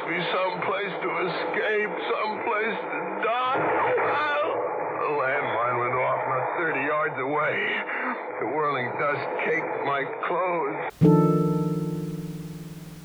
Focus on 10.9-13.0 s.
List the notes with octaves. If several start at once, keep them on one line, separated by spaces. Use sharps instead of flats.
D#3 F3 D4 D#4 A4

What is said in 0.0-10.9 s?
be some place to escape, some place to die. Well, the landmine went off not 30 yards away. The whirling dust caked my clothes.